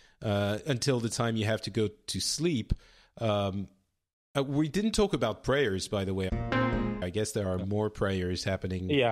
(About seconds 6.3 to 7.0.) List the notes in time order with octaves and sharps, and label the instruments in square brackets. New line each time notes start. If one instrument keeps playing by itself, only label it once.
[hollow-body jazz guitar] A#2 [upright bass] A#3
[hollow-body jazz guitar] A#2 [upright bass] C4
[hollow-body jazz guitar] G#3 [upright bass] A#3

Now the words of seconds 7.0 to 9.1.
I guess there are more prayers happening Yeah.